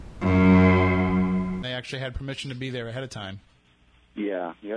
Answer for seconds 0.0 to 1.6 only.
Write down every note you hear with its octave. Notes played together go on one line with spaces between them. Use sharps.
F#2